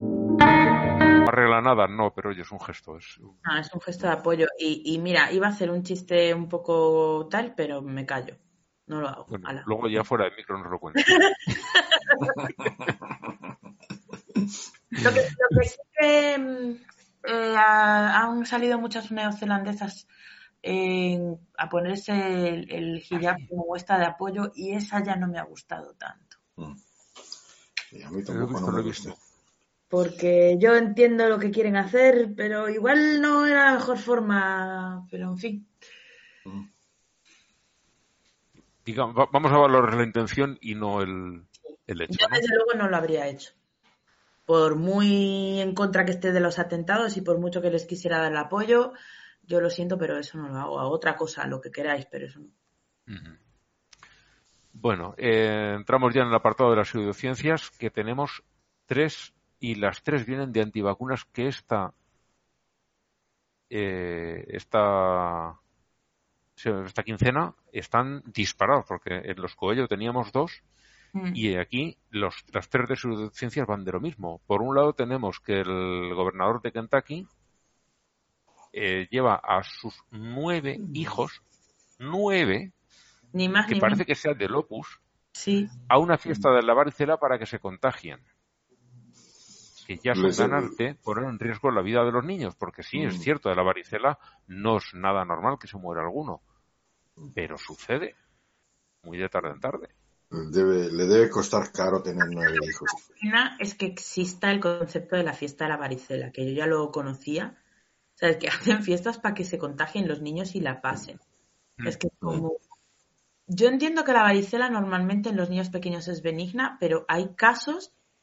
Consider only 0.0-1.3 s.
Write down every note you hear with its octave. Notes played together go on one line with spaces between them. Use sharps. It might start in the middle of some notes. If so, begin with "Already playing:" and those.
Already playing: A2 G3 C4 D#4
G3
D#4
D4
D#3 D#4
A#3
G2
G3 D#4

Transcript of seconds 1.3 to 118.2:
arregla nada, no, pero oye, es un gesto. Es, No, es un gesto de apoyo. Y, y mira, iba a hacer un chiste un poco tal, pero me callo. No lo hago. bueno, luego ya fuera de micro nos lo cuento. Lo que, lo que sí que mm, eh, ha- han salido muchas neozelandesas en- a ponerse el, el hijab como muestra de apoyo y esa ya no me ha gustado tanto. Mm. Sí, a mí tampoco no me gusta. Porque yo entiendo lo que quieren hacer, pero igual no era la mejor forma. Pero en fin. Mm. Vamos a valorar la intención y no el, el hecho. Yo ¿no? desde luego no lo habría hecho. Por muy en contra que esté de los atentados y por mucho que les quisiera dar el apoyo, yo lo siento, pero eso no lo hago. A otra cosa, lo que queráis, pero eso no. Bueno, eh, entramos ya en el apartado de las pseudociencias, que tenemos tres, y las tres vienen de antivacunas que esta, eh, esta, esta quincena están disparados, porque en los Coello teníamos dos, Mm. y aquí los, las tres de pseudociencias van de lo mismo. Por un lado tenemos que el gobernador de Kentucky eh, lleva a sus nueve hijos, nueve, Ni más que ni parece menos. que sea del Opus, Sí. a una fiesta de la varicela para que se contagien. Que ya son Les- de poner en riesgo la vida de los niños, porque sí, es Mm. cierto, de la varicela no es nada normal que se muera alguno, pero sucede muy de tarde en tarde. Debe- le debe costar caro tener nueve hijos. pena es que exista el concepto de la fiesta de la varicela, que yo ya lo conocía. O sea, es que hacen fiestas para que se contagien los niños y la pasen. Mm. Es que como... Yo entiendo que la varicela normalmente en los niños pequeños es benigna, pero hay casos